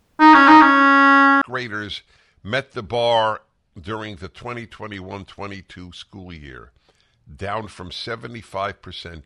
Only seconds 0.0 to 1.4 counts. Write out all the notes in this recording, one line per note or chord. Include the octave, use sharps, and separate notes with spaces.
D#4
C#4
D#4
C#4